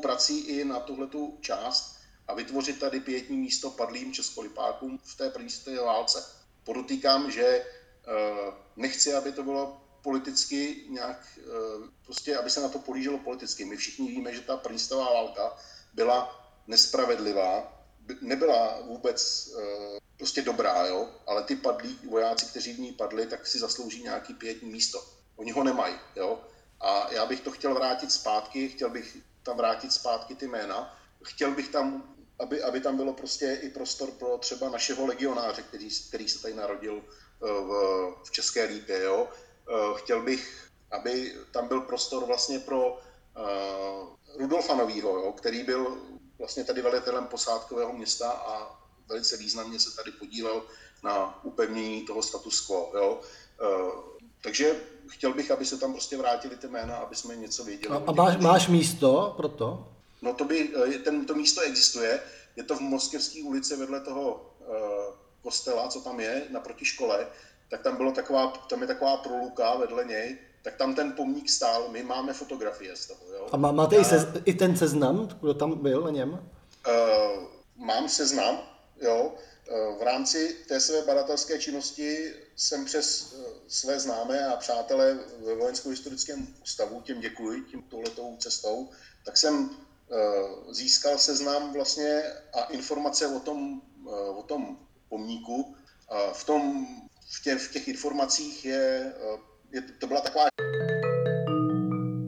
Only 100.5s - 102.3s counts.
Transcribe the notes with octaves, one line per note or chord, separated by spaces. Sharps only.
C3 A4
A4
E3
A4
C3 B4
E3 A4
B2 D#4
F#3
B2